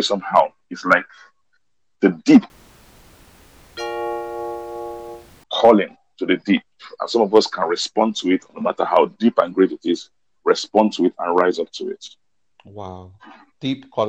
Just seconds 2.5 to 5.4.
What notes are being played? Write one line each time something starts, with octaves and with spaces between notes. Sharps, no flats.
F4 A#4 D5 F5 G#5 C#6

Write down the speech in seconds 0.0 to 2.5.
somehow, it's like the deep